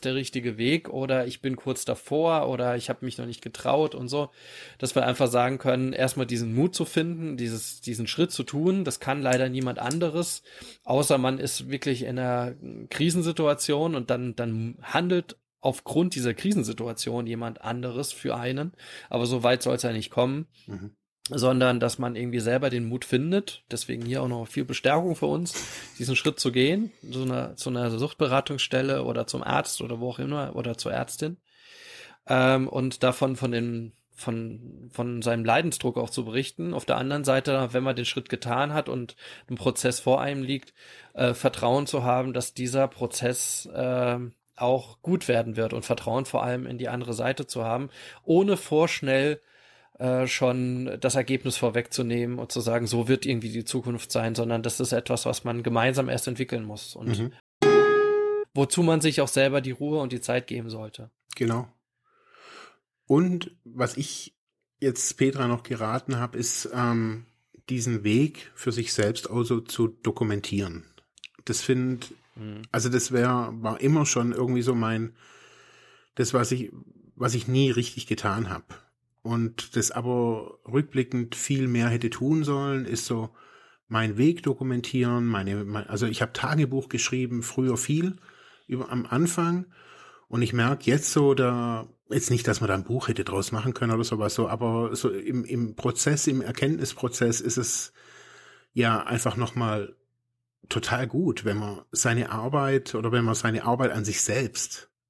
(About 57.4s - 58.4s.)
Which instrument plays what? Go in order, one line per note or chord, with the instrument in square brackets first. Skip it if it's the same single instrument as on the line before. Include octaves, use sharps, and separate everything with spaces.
[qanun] G#4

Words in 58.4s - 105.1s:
wozu man sich auch selber die Ruhe und die Zeit geben sollte. Genau. Und was ich jetzt Petra noch geraten habe, ist ähm, diesen Weg für sich selbst also zu dokumentieren. Das finde, mhm. also das wäre war immer schon irgendwie so mein, das was ich was ich nie richtig getan habe und das aber rückblickend viel mehr hätte tun sollen, ist so mein Weg dokumentieren, meine, mein, also ich habe Tagebuch geschrieben, früher viel über am Anfang und ich merke jetzt so, da jetzt nicht, dass man da ein Buch hätte draus machen können oder sowas so, aber so im, im Prozess, im Erkenntnisprozess ist es ja einfach nochmal total gut, wenn man seine Arbeit oder wenn man seine Arbeit an sich selbst